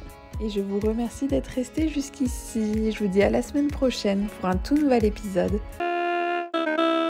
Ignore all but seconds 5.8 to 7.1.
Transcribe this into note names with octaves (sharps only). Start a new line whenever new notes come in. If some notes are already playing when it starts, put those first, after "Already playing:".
Already playing: F4
E4
D#4
E4